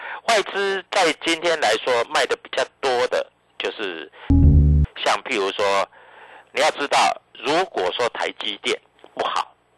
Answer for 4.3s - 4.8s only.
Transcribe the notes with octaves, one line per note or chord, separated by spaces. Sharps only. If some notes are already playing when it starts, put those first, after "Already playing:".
Already playing: E1 C#4
D2